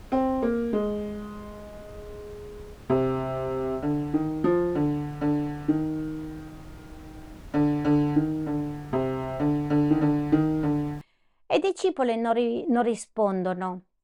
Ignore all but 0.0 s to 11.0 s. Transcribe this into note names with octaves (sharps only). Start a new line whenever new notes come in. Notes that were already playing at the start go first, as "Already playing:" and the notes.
C4
A#3
G#3
C3
D3
D#3
F3
D3
D3
D#3
D3
D3
D#3
D3
C3
D3
D3
D#3
D3
D#3
D3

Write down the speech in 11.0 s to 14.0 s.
E i discepoli non, ri- non rispondono